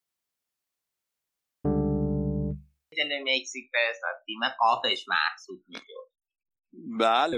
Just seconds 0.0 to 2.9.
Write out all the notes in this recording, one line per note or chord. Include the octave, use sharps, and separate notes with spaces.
C#2 D3 G3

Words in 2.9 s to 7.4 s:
جلوی مکزیک فرستاد تیم قافش محسوب می‌شد. بله